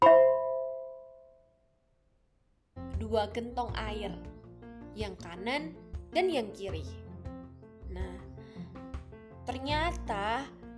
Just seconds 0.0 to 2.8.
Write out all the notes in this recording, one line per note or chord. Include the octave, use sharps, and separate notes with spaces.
C5 E5 B5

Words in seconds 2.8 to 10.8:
dua gentong air, yang kanan dan yang kiri. Nah, Ternyata